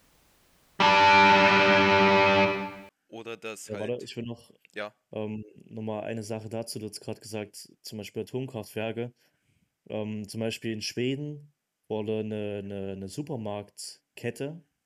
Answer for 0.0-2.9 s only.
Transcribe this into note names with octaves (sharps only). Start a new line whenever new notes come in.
G3 D4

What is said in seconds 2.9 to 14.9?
oder dass Ja, warte, halt, ich will noch ja, ähm, nochmal eine Sache dazu. Du hast gerade gesagt, zum Beispiel Atomkraftwerke. Ähm, zum Beispiel in Schweden wurde eine, eine, eine Supermarktkette